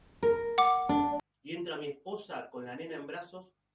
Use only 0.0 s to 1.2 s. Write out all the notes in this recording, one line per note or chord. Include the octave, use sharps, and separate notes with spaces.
A#4
F#5 D6
D4